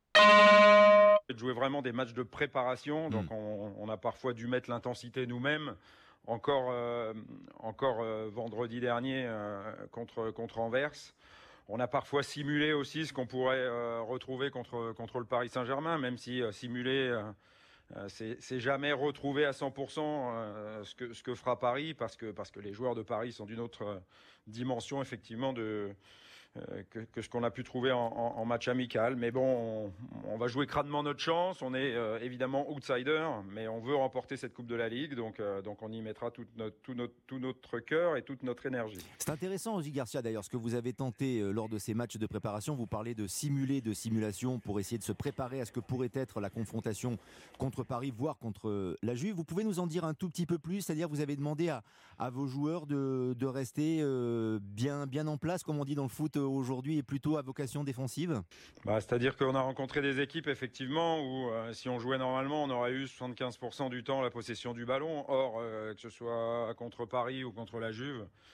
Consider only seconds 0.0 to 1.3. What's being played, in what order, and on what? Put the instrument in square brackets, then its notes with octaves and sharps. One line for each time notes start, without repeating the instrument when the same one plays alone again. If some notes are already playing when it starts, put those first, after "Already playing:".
[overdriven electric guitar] D#5 C6